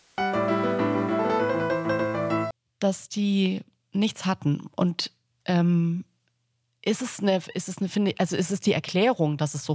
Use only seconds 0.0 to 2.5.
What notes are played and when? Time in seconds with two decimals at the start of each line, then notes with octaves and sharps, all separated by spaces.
0.18 G3 F#5
0.33 A2 D5
0.48 G3 E4
0.63 B3
0.79 A2 D4
0.94 G3
1.08 A2 E4
1.19 A4
1.25 B3
1.30 A4
1.39 A2 B4
1.49 C5
1.54 E3
1.60 B4
1.70 E3 C5
1.85 A2 C5
1.99 A2 C5
2.14 E3 D5
2.30 A2 E5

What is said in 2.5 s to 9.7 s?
dass die nichts hatten und ähm, ist es eine, ist es eine, finde also ist es die Erklärung, dass es so